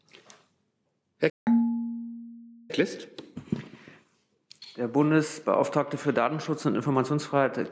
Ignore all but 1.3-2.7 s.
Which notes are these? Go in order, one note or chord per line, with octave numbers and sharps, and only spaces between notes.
A#3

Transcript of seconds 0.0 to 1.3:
Herr